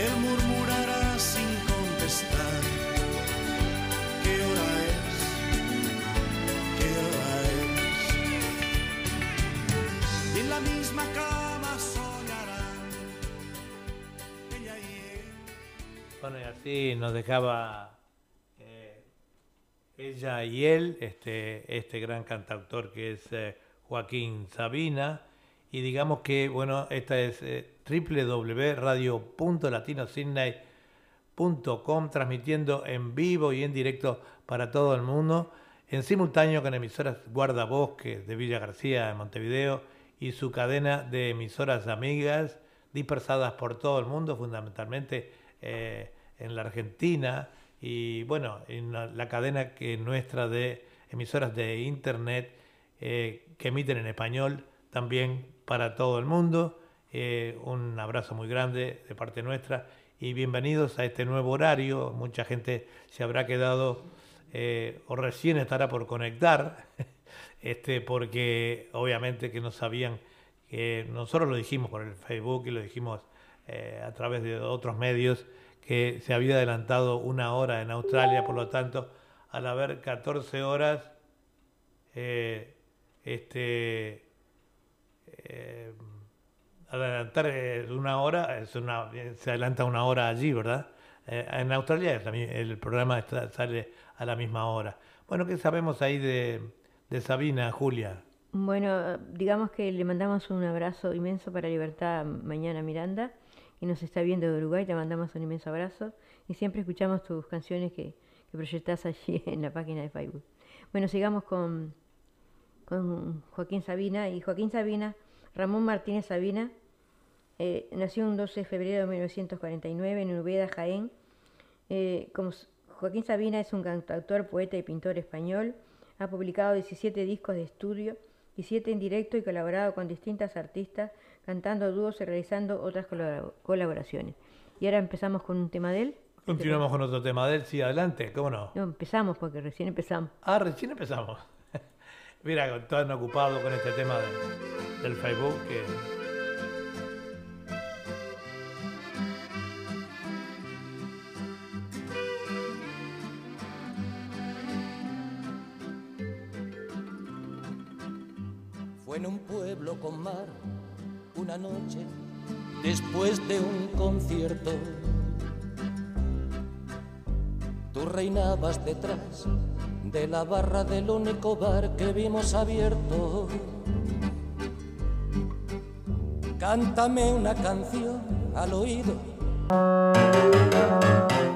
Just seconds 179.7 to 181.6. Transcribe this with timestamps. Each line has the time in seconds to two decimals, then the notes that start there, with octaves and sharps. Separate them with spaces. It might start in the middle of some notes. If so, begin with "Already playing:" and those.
Already playing: F#3
180.14 A#2
180.33 C3
180.53 G#2
180.71 F#2 F#3
180.80 G#3
180.87 F#3
181.02 G#2
181.29 C3 F3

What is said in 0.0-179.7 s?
él murmurará sin contestar. ¿Qué hora es? ¿Qué hora es? Y en la misma cama soñarán ella y él. Bueno, y así nos dejaba eh, ella y él, este, este gran cantautor que es eh, Joaquín Sabina. Y digamos que, bueno, esta es eh, transmitiendo en vivo y en directo para todo el mundo, en simultáneo con emisoras Guardabosques de Villa García de Montevideo y su cadena de emisoras amigas dispersadas por todo el mundo, fundamentalmente eh, en la Argentina y bueno, en la, la cadena que nuestra de emisoras de internet eh, que emiten en español también para todo el mundo. Eh, un abrazo muy grande de parte nuestra y bienvenidos a este nuevo horario. Mucha gente se habrá quedado eh, o recién estará por conectar, este, porque obviamente que no sabían que nosotros lo dijimos por el Facebook y lo dijimos eh, a través de otros medios que se había adelantado una hora en Australia, por lo tanto, al haber 14 horas, este, eh, adelantar eh, una hora, es una, se adelanta una hora allí, ¿verdad? Eh, en Australia también el programa está- sale a la misma hora. Bueno, ¿qué sabemos ahí de, de Sabina, Julia? Bueno, digamos que le mandamos un abrazo inmenso para Libertad mañana Miranda, que nos está viendo de Uruguay, te mandamos un inmenso abrazo y siempre escuchamos tus canciones que, que proyectás allí en la página de Facebook. Bueno, sigamos con, con Joaquín Sabina y Joaquín Sabina, Ramón Martínez Sabina, eh, nació un 12 de febrero de 1949 en Ubeda, Jaén. Eh, como Joaquín Sabina es un cantautor, poeta y pintor español. Ha publicado 17 discos de estudio y 7 en directo y colaborado con distintas artistas, cantando dúos y realizando otras colabora- colaboraciones. Y ahora empezamos con un tema de él. Continuamos con otro tema de él, sí, adelante, ¿cómo no? No, empezamos porque recién empezamos. Ah, recién empezamos. Mira, están ocupados con este tema de- del. Fue en un pueblo con mar una noche después de un concierto. Tú reinabas detrás de la barra del único bar que vimos abierto. Cántame una canción al oído